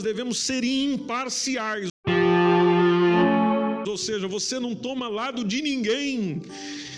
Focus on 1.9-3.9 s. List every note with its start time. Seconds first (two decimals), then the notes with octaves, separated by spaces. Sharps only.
2.08 F3 G4
3.09 A3 C#4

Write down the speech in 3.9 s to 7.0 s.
ou seja, você não toma lado de ninguém,